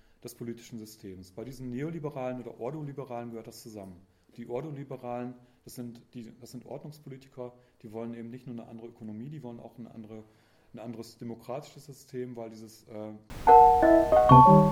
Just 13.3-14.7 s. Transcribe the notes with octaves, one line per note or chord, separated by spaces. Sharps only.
A#4 F#5 A5
E4 D#5 E5
G4 D#5 F#5
C#2 C3 B3 A5 C#6
D#3 G3 C#5